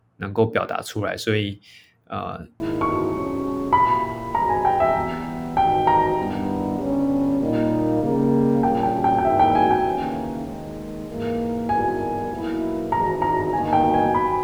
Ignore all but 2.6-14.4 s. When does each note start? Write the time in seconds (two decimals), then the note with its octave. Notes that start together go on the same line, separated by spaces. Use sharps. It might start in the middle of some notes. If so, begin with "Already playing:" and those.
Already playing: G#2 D#3 A#3 E4
2.81 C#6
3.12 B1 B2 G#3 C#4
3.73 A#2 A#3 E4 G4 B5
4.34 G1 G2 E3 G#3 A#5
4.49 G#5
4.65 G5
4.80 E5
4.95 E3 G3 B3
5.57 G#1 G#2 D#3 G5
5.87 A#5
6.18 G2 D#3 G3 B3 E4
6.79 G1 G2 G3 C#4
7.41 A#2 G3 A#3 D#4
8.02 C#3 G3 A#3
8.63 A#1 A#2 G3 C#4 G4 G5
8.83 G5
9.04 G5
9.18 G5
9.25 G#2 D#3 G3 A#3 E4 E5
9.39 G5
9.55 G#5
9.71 G5
9.85 D#2 C#3 E3 A#3 C#4
10.47 D#2 D#3 G#3
11.08 G#2 E3 A#3
11.69 G#2 G3 B3 E4 A#4 G#5
12.30 B1 B2 A#3 E4
12.92 G#1 G#2 E3 A#5
13.22 A#5
13.53 G1 G2 D#3 A#3 D#4 G#5
13.73 G5
13.94 G#5
14.14 B5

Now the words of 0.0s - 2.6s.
能够表达出来，所以呃。